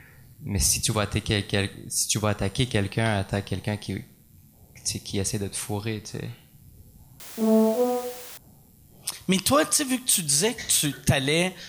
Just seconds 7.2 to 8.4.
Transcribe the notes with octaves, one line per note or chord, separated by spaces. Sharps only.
A3
B3